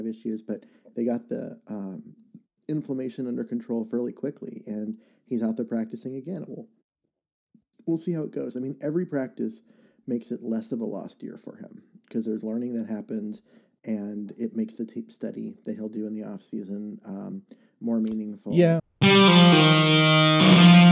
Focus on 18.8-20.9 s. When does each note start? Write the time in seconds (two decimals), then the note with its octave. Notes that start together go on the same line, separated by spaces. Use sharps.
19.03 G3
19.28 F3
19.52 D#3
20.41 F#3
20.51 F3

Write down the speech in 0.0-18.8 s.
of issues. But they got the um, inflammation under control fairly quickly, and he's out there practicing again. We'll we'll see how it goes. I mean, every practice makes it less of a lost year for him because there's learning that happens and it makes the tape study that he'll do in the off season um, more meaningful. Yeah.